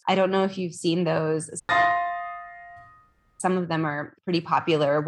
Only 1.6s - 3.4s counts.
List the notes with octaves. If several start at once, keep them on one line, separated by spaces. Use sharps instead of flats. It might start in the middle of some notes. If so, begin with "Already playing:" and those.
F5 C6 D#6 A6 A#6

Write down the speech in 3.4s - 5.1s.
Some of them are pretty popular.